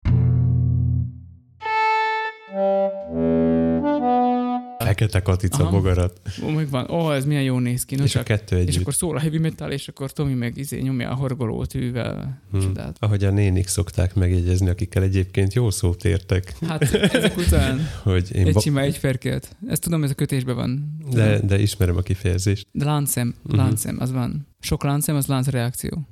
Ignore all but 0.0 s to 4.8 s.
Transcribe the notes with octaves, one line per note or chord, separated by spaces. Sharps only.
F2 B2
A4
G3
E2
D4
B3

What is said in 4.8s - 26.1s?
fekete katica Aha. bogarat. Ó, megvan, ó, ez milyen jó néz ki. No, és a csak, kettő és együtt. akkor szól a heavy metal, és akkor Tomi meg izé nyomja a horgoló tűvel. Hm. Csodát. Ahogy a nénik szokták megjegyezni, akikkel egyébként jó szót értek, Hát ezek után hogy én egy ba- sima egy ferkelt. Ezt tudom, ez a kötésben van. de, de ismerem a kifejezést. De láncszem, Mhm. láncszem, az van. Sok láncszem, az láncreakció.